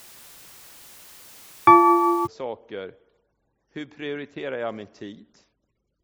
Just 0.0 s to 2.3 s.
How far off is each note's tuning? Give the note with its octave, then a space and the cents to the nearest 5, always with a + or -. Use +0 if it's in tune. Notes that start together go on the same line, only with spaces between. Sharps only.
F4 -25 A5 +0 D6 -35